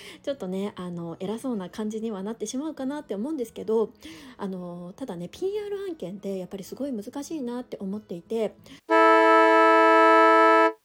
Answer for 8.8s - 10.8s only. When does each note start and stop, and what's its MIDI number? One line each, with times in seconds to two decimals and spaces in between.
8.90 10.66 64
8.90 10.66 69